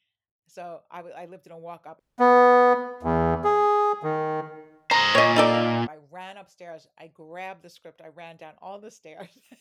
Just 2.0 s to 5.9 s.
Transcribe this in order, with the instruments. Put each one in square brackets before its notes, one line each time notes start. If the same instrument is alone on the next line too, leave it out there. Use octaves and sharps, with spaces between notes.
[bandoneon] B3
E2
G#4
D#3
[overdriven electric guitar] C5 D#5 [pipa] A#5
[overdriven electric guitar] A#2 [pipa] C#5 D#5
[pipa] D#4 A4 D5